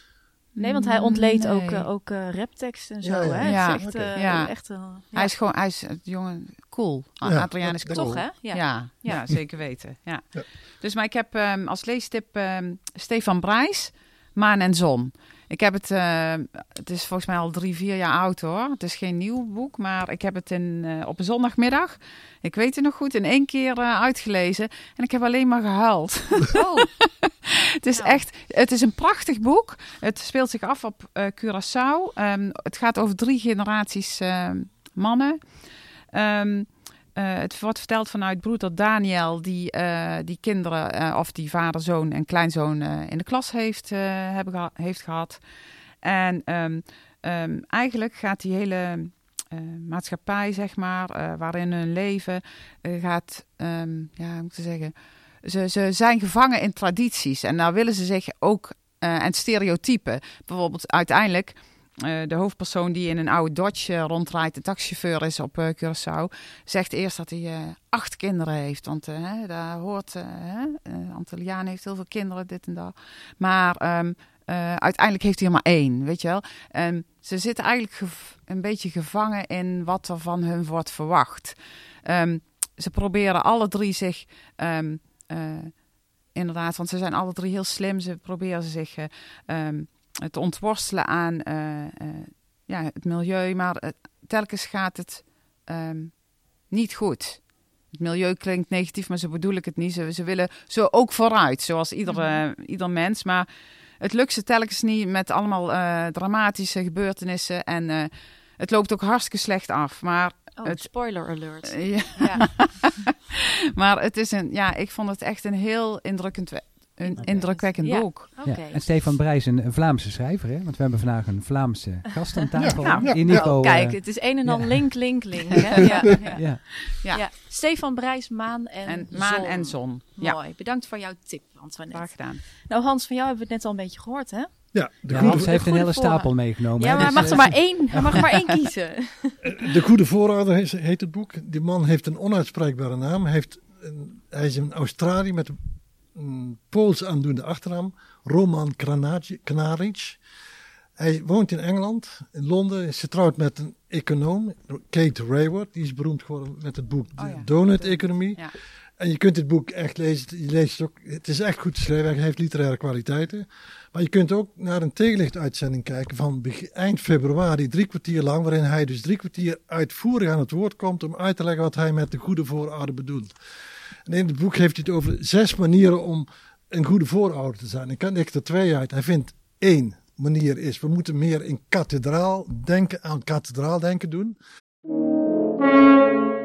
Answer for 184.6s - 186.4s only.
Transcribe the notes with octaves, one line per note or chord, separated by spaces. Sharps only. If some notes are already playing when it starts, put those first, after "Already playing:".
D#3 A#3 C#4 D#4
C#3 F3 A3
C#3 A3 C4 C#4
C#3 A3 C#4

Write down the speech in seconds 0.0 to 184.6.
Nee, want hij ontleedt Nee. ook, eh, ook rapteksten en zo. Ja, ja. Hè? Ja, Het is echt, eh, Ja. echt, ja. Hij is gewoon, hij is het jongen cool. Adriaan is cool. Toch, hè? Ja. Ja, zeker weten. Ja. Ja. Dus, maar ik heb ehm, als leestip ehm, Stefan Brijs, Maan en Zon. Ik heb het, eh, het is volgens mij al drie, vier jaar oud hoor. Het is geen nieuw boek, maar ik heb het in, eh, op een zondagmiddag, ik weet het nog goed, in één keer uitgelezen. En ik heb alleen maar gehuild. Oh, Het is echt, het is een prachtig boek. Het speelt zich af op eh, Curaçao. Ehm, het gaat over drie generaties ehm, mannen. Ehm, eh, het wordt verteld vanuit broeder Daniel, die eh, die kinderen, of die vader, zoon en kleinzoon in de klas heeft, hebben geha- heeft gehad. En eigenlijk gaat die hele maatschappij, zeg maar, waarin hun leven gaat, ehm, ja, hoe moet ik zeggen, ze, ze zijn gevangen in tradities en daar willen ze zich ook eh, en stereotypen. Bijvoorbeeld uiteindelijk eh, de hoofdpersoon die in een oude Dodge eh, rondrijdt, de taxichauffeur is op Curaçao, zegt eerst dat hij acht kinderen heeft. Want hè, daar hoort, Antilliaan heeft heel veel kinderen, dit en dat. Maar ehm, eh, uiteindelijk heeft hij er maar één, weet je wel. En ze zitten eigenlijk een beetje gevangen in wat er van hun wordt verwacht. Ehm, ze proberen alle drie zich... ehm, inderdaad, want ze zijn alle drie heel slim. Ze proberen zich eh, ehm, te ontworstelen aan eh, eh, ja, het milieu. Maar eh, telkens gaat het ehm, niet goed. Het milieu klinkt negatief, maar zo bedoel ik het niet. Ze, ze willen zo ook vooruit, zoals ieder, eh, ieder mens. Maar het lukt ze telkens niet met allemaal eh, dramatische gebeurtenissen. En eh, het loopt ook hartstikke slecht af. Maar oh het, spoiler alert. eh, ja. Ja. maar het is een, ja, ik vond het echt een heel indrukkend, een indrukwekkend Ja. boek. Ja. En Stefan Brijs, een, een Vlaamse schrijver, hè? want we hebben vandaag een Vlaamse gast aan tafel. Ja, ja. Inigo, Oh, kijk, eh, het is een en al ja. link, link, link. Hè? Ja, ja. ja. Ja. Ja. Stefan Brijs, Maan en, En maan Zon. en zon. Ja, Mooi, bedankt voor jouw tip, Antoinette. graag gedaan. Nou Hans, van jou hebben we het net al een beetje gehoord, hè? Ja, de, Ja, goede, Hans heeft een goede hele voorraad. stapel meegenomen. Ja, maar hij dus, mag er eh, maar één, hij mag er maar één kiezen. de goede voorouder heet- het boek. Die man heeft een onuitspreekbare naam. Hij, heeft een, hij is in Australië met een, een Pools aandoende achternaam. Roman Kranaj- Knaric. Hij woont in Engeland, in Londen. Is getrouwd met een econoom, Kate Rayward. Die is beroemd geworden met het boek Oh ja. Donut-economie. Ja. En je kunt dit boek echt lezen. Je leest het, ook, het is echt goed geschreven. Hij heeft literaire kwaliteiten. Maar je kunt ook naar een tegenlichtuitzending kijken van eind februari, drie kwartier lang. Waarin hij dus drie kwartier uitvoerig aan het woord komt om uit te leggen wat hij met de goede voorouder bedoelt. En in het boek heeft hij het over zes manieren om een goede voorouder te zijn. Ik kan ik er twee uit. Hij vindt één manier is, we moeten meer in kathedraal denken, aan kathedraaldenken doen.